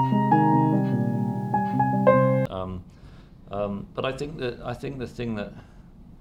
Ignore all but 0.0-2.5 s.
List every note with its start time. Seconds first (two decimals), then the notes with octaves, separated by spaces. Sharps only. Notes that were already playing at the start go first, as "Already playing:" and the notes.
Already playing: C3 A#5
0.12 G#3
0.31 D#3 G#5
0.53 C3
0.72 G3
0.92 A#2
1.13 G3
1.33 A#2
1.52 G3 G#5
1.73 C3
1.79 G#5
1.93 G3
2.07 C5
2.14 C3